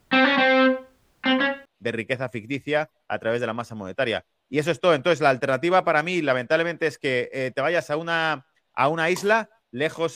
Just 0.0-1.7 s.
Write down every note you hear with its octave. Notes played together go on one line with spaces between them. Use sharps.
C4
C#4
C4
C4
C#4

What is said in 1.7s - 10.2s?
de riqueza ficticia a través de la masa monetaria. Y eso es todo. Entonces, la alternativa para mí, lamentablemente, es que eh, te vayas a una, a una isla lejos